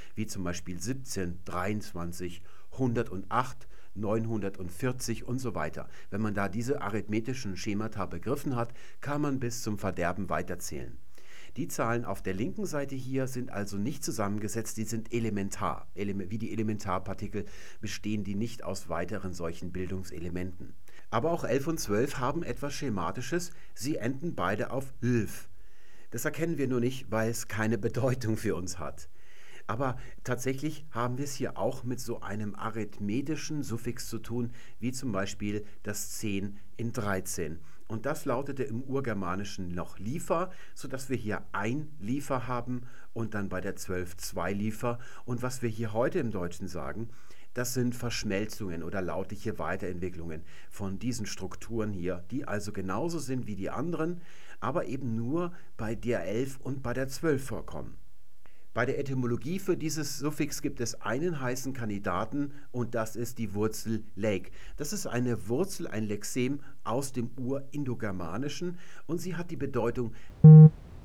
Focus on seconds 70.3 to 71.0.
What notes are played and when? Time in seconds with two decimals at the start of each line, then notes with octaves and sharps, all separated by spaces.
70.44 D#3